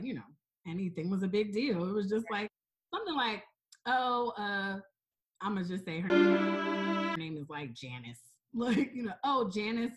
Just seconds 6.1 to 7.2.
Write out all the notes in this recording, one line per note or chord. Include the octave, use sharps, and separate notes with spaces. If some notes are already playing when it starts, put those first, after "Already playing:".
Already playing: G3 D4 F4
E4